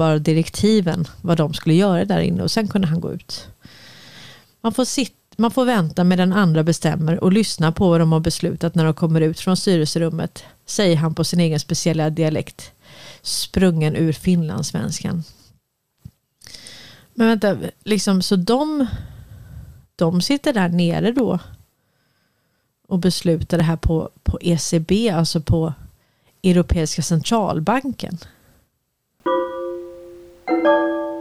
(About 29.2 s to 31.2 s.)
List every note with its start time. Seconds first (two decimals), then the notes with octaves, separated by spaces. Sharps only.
29.26 F4 C5 D6
30.48 E4 B4 F#5
30.65 D5 A5 D6